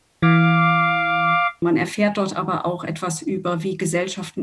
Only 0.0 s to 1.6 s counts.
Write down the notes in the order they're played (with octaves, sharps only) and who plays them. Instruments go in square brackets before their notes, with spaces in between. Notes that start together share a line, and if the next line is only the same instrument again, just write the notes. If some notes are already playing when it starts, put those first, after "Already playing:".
[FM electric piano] E3 [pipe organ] F5 D6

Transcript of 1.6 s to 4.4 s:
Man erfährt dort aber auch etwas über, wie Gesellschaften